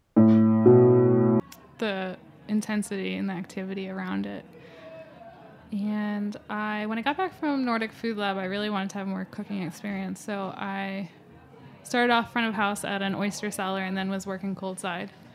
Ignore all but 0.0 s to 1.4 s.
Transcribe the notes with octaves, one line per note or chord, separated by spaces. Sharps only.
A2
B2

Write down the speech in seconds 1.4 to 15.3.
the intensity and the activity around it. And I, when I got back from Nordic Food Lab, I really wanted to have more cooking experience. So I started off front of house at an oyster cellar and then was working cold side,